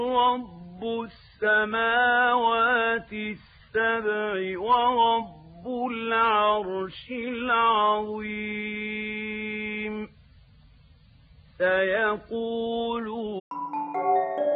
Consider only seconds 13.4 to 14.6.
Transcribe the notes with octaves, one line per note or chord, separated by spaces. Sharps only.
D4 B5
A5
G4 C#5 F#5
E5
D4 D5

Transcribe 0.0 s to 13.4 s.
رب السماوات السبع ورب العرش العظيم. سيقولون